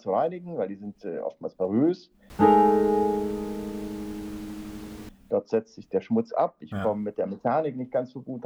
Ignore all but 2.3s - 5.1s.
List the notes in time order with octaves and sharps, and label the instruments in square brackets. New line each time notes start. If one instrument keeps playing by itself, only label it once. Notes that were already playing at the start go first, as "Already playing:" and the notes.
[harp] G#3 A3 D#4 G#4 A#4